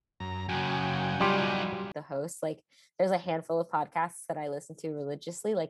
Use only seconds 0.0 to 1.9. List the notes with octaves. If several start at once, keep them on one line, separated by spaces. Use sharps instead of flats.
F#2 A#5
F#2 C#3 F#4 G5 G#5
F#3 G3 D#4 F4 G4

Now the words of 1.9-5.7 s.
the host. Like there's a handful of podcasts that I listen to religiously, like